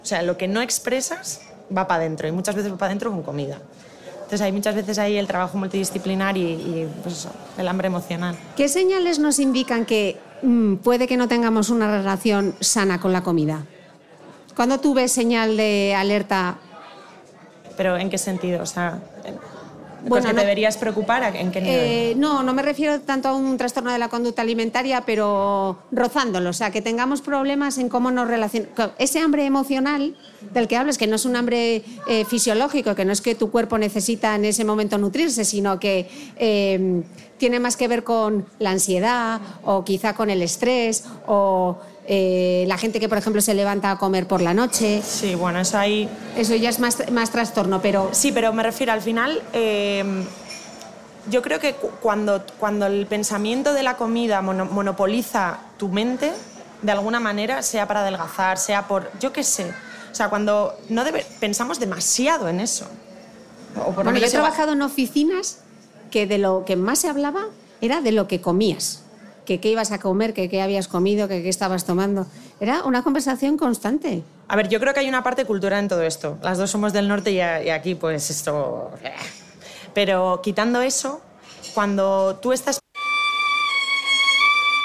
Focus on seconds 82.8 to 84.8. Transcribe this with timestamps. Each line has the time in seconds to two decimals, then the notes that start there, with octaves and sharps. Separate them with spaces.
82.99 D6
83.69 C#6
84.05 C#6
84.40 D6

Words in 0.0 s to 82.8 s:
O sea, lo que no expresas va para adentro y muchas veces va para adentro con comida. Entonces hay muchas veces ahí el trabajo multidisciplinar y, y, pues eso, el hambre emocional. ¿Qué señales nos indican que puede que no tengamos una relación sana con la comida? Cuando tú ves señal de alerta, Pero ¿en qué sentido? O sea, Bueno, ¿porque no- deberías preocupar? ¿En qué nivel? eh, no, no me refiero tanto a un trastorno de la conducta alimentaria, pero rozándolo, o sea, que tengamos problemas en cómo nos relacionamos. Ese hambre emocional del que hablas, que no es un hambre eh, fisiológico, que no es que tu cuerpo necesita en ese momento nutrirse, sino que eh, tiene más que ver con la ansiedad o quizá con el estrés o eh, la gente que, por ejemplo, se levanta a comer por la noche. sí, bueno, eso ahí Eso ya es más, más trastorno, pero Sí, pero me refiero al final. eh, yo creo que cu- cuando, cuando el pensamiento de la comida mono- monopoliza tu mente, de alguna manera, sea para adelgazar, sea por. Yo qué sé. O sea, cuando no debe, pensamos demasiado en eso. O por lo Bueno, yo he trabajado en oficinas que de lo que más se hablaba era de lo que comías, que qué ibas a comer, que qué habías comido, que qué estabas tomando. Era una conversación constante. A ver, yo creo que hay una parte cultural en todo esto. Las dos somos del norte y, aquí, pues esto. eh. Pero quitando eso, cuando tú estás